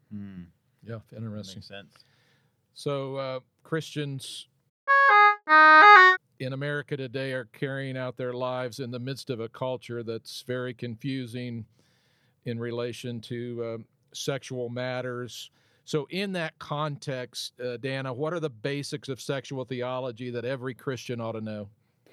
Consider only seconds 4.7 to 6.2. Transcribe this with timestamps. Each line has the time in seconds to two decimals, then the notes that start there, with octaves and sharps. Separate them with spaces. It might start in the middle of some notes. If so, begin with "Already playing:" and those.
4.88 C#5
5.10 G#4
5.49 D#4
5.82 G#4
5.96 F#4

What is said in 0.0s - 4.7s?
Mm, Yeah, interesting. makes sense. So uh, Christians